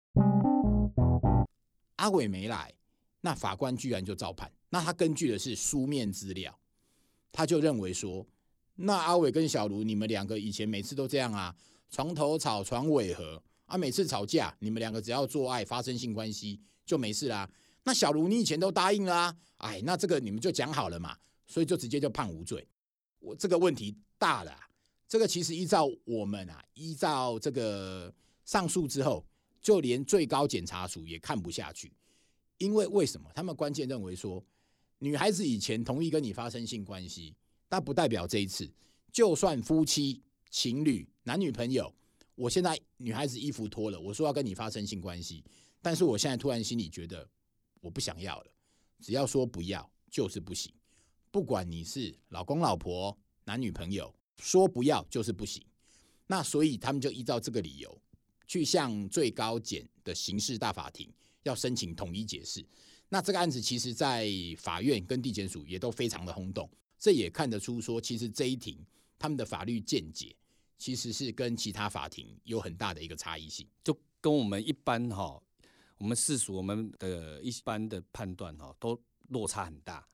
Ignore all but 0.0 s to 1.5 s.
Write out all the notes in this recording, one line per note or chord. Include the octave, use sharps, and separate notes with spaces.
C3 G3 G#3
C4 D4
A#1 G#3
E2 B2
A#1 G2 B2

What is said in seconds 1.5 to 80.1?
阿伟没来，那法官居然就照判。那他根据的是书面资料，他就认为说，那阿伟跟小卢你们两个以前每次都这样啊，床头吵床尾和啊，每次吵架你们两个只要做爱发生性关系就没事啦。那小卢你以前都答应啦，哎，那这个你们就讲好了嘛，所以就直接就判无罪。我这个问题大了，这个其实依照我们啊，依照这个。上诉之后，就连最高检察署也看不下去，因为为什么？他们关键认为说，女孩子以前同意跟你发生性关系，那不代表这一次，就算夫妻、情侣、男女朋友，我现在女孩子衣服脱了，我说要跟你发生性关系，但是我现在突然心里觉得我不想要了，只要说不要就是不行，不管你是老公老婆、男女朋友，说不要就是不行。那所以他们就依照这个理由去向最高检的刑事大法庭要申请统一解释。那这个案子其实，在法院跟地检署也都非常的轰动，这也看得出说，其实这一庭他们的法律见解其实是跟其他法庭有很大的一个差异性。就跟我们一般哈，我们世俗我们的一般的判断哈，都落差很大。